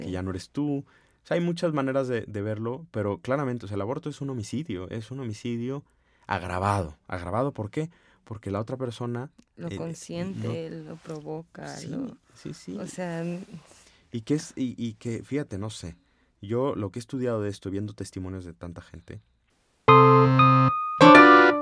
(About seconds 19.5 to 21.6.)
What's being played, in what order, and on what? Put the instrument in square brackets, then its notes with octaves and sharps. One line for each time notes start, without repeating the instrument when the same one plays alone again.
[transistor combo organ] C3 [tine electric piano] A4 C6 D#6
[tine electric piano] D#6
[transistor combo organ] E3 [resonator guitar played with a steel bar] D4 C#5 [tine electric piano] C5
[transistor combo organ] F4 F#4 B4 [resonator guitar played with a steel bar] D5 [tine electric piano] A6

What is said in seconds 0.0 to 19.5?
que ya no eres tú. O sea, hay muchas maneras de, de verlo, pero claramente, o sea, el aborto es un homicidio, es un homicidio agravado. ¿Agravado por qué? Porque la otra persona... Lo eh, consiente, lo provoca. Sí, lo- sí, sí. O sea, Y que es, y, y que, fíjate, no sé, yo lo que he estudiado de esto, viendo testimonios de tanta gente,